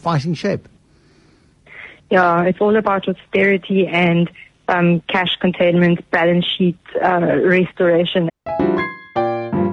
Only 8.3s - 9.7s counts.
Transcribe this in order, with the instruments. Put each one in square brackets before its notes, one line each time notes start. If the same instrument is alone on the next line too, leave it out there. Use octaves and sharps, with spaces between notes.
[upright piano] E5 G#5
F3 G3 D4 E4 F#4
C6 G#6 C7
A#2 D5 G5
G2 A#2 F3 G3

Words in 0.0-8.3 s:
fighting shape. Yeah, it's all about austerity and um, cash containment, balance sheet uh, restoration